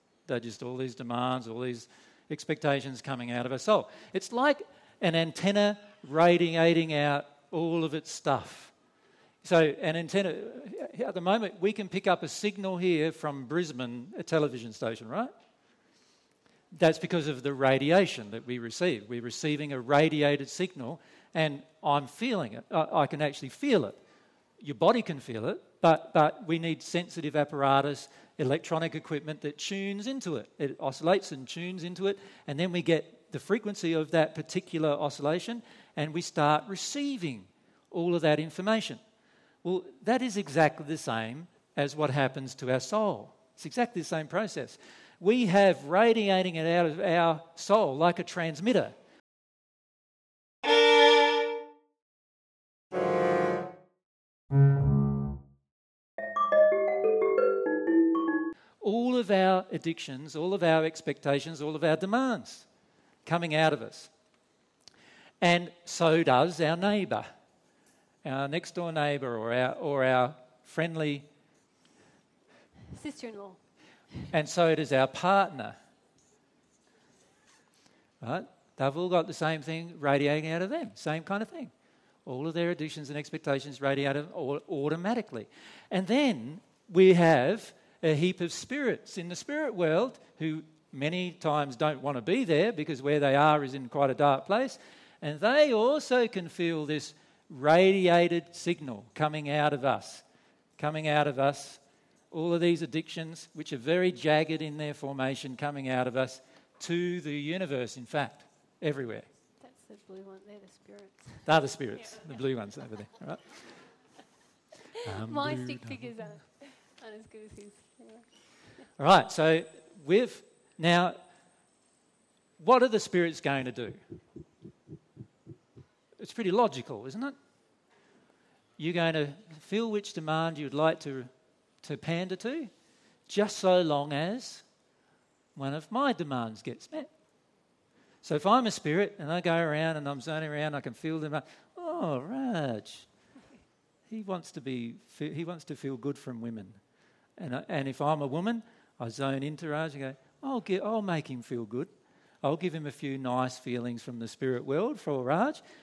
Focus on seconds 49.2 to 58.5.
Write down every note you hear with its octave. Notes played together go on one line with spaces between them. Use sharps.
D4 A#4
G#2 D3 D#3 F3 F#3
C#3
C#2
E5
D6
D#5
G4
F#5
A4
G4
B4
D#4
E4
C#6
D#4